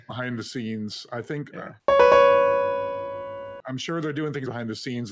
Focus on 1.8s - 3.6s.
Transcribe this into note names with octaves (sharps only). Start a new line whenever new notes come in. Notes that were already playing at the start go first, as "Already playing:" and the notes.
C#5
B4
C#5